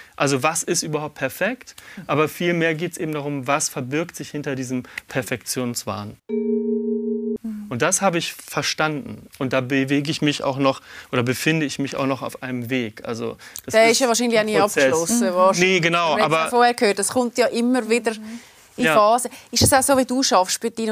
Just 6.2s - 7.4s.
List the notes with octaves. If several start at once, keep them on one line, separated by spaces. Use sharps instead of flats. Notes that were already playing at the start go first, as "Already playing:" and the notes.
A#3 G#4 A4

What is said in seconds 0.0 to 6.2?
Also was ist überhaupt perfekt? Aber vielmehr geht es eben darum, was verbirgt sich hinter diesem Perfektionswahn.